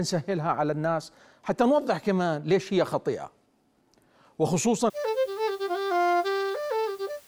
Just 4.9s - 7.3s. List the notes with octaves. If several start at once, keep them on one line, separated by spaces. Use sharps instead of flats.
D5
A4
C5
G4
A4
G4
G4
F4
G4
F4
G4
D5
A4
G4
G4
D5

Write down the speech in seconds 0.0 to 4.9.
نسهلها على الناس حتى نوضح كمان ليش هي خطيئة. وخصوصا